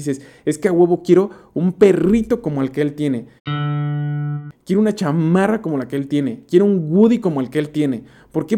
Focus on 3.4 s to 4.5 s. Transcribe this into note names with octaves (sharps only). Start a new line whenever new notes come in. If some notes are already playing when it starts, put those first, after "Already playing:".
D3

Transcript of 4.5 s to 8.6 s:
Quiero una chamarra como la que él tiene. Quiero un Woody como el que él tiene. ¿Por qué?